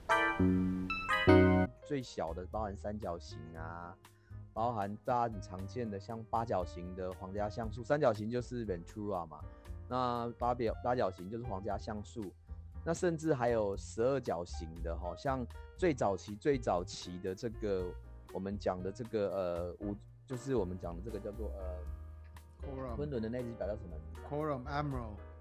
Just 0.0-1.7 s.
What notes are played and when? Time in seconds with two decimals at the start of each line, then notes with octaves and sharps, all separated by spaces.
0.09 E4 A4 A#4 D5 G5 B5
0.39 F#2
0.90 E6
1.09 C5 D#5 G#5 B5
1.27 F#2 F#3 D#4 F#5 C6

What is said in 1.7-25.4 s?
最小的包含三角形啊，包含大家很常见的像八角形的皇家橡树，三角形就是 Ventura 嘛，那八表八角形就是皇家橡树，那甚至还有十二角形的哈，像最早期最早期的这个我们讲的这个呃五，就是我们讲的这个叫做呃。昆仑的那只表叫什么名字？Corum Admiral。